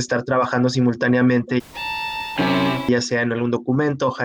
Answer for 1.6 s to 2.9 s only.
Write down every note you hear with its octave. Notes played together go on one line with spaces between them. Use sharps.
A5 A#5
F#2 C3 C#4 E4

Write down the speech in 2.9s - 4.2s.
ya sea en algún documento, hoja